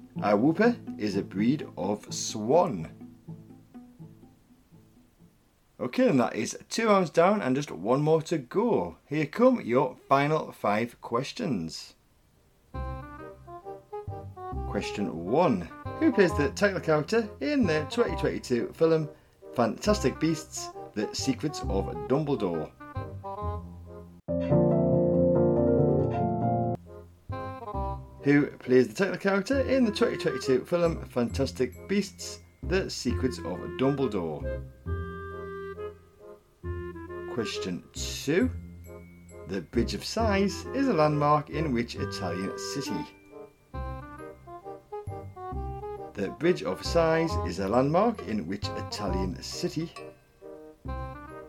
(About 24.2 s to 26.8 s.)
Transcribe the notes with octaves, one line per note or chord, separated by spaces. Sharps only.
F2 D5
D3 F3 A#3 D5
F2 E5
D3 F3 A#3
F2
D3 F3 A#3
F2 D5
A#4
D3 F3 A#3 A4
G4
A#2 A4
F5
F3 A3
A#2 F5